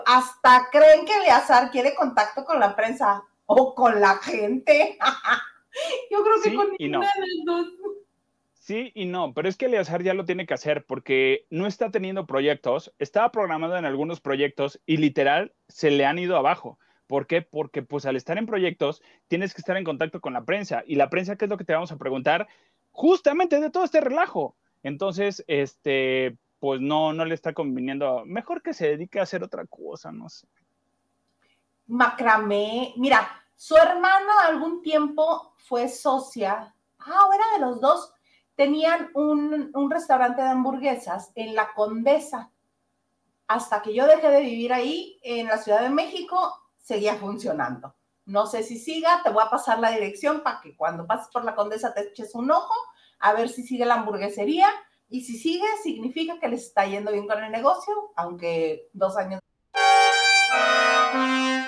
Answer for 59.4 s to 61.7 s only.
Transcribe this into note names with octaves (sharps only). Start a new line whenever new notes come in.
G#4 A#4 C#5 G5
G5
A#3 C4 D#5 E5 F#5 D#6
C4